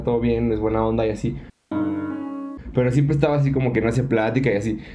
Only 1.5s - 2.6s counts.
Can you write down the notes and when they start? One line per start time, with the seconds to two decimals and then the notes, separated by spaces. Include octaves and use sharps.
1.71 G2 D3 D#4
2.10 C#4